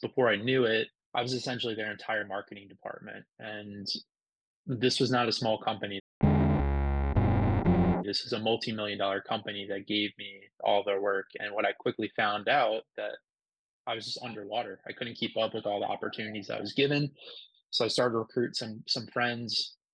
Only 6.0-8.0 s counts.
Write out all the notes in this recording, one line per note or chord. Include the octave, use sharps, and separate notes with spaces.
E2 D3 G#3
C#2
E1 G2 B2
E1 F#2 F3 F#3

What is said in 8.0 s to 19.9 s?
This is a multi-million dollar company that gave me all their work. And what I quickly found out that I was just underwater. I couldn't keep up with all the opportunities I was given. So I started to recruit some some friends